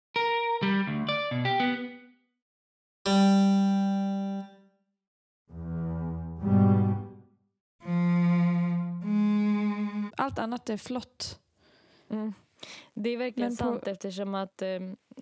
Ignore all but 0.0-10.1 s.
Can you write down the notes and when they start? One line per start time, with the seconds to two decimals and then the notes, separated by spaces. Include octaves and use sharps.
0.16 A#4
0.63 G3
0.87 D2
1.09 D5
1.31 B2
1.45 G4
1.60 B3
3.06 G3
5.51 E2
6.40 G#2 B2 G3
7.83 F3
9.04 G#3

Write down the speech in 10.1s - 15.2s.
Allt annat är flott. Mm. Det är verkligen på- sant eftersom att eh,